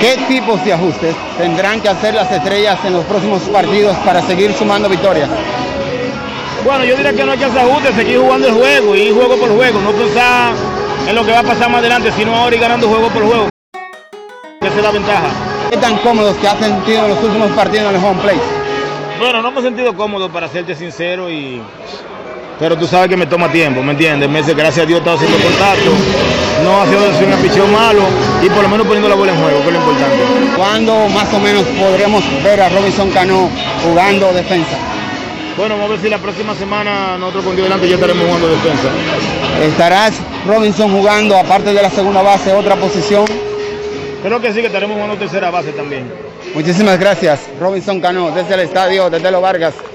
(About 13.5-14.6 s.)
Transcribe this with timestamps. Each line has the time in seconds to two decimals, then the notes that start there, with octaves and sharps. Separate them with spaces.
13.74 F#4
13.93 D#5
14.13 G#4
14.29 B4
14.44 D#4